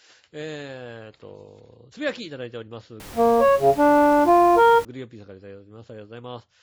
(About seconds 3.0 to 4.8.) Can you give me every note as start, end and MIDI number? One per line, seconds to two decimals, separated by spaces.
3.16 3.40 58
3.40 3.55 73
3.58 3.70 49
3.78 4.24 62
4.26 4.56 65
4.57 4.78 70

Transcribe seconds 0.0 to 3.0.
えーと、つぶやきいただいております。